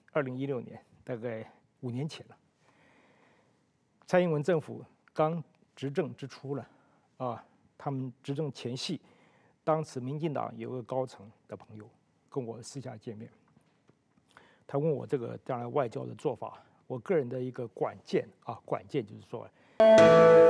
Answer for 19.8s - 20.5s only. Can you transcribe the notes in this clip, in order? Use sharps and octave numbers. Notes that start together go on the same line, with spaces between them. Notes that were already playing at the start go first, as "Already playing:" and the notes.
Already playing: A3
E3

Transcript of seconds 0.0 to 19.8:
二零一六年大概五年前了，蔡英文政府刚执政之初了，啊。他们执政前夕，当时民进党有个高层的朋友跟我私下见面，他问我这个将来外交的做法。我个人的一个管见啊，管见就是说，